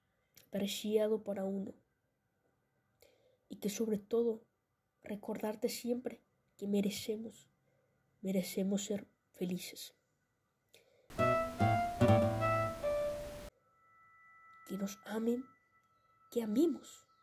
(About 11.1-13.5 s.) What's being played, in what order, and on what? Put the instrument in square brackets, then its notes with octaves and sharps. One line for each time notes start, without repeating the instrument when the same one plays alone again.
[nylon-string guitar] B2 [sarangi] E5
[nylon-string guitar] A2 [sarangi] F5
[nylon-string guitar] B2 [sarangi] D5
[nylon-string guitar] A2
A2
[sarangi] E5
D5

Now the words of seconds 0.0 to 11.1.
preciado para uno. Y que sobre todo recordarte siempre que merecemos, merecemos ser felices.